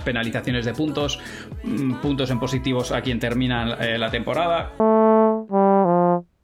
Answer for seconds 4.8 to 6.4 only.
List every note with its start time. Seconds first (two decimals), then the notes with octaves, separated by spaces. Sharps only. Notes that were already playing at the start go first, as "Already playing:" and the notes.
Already playing: A3
5.52 G3
5.85 F3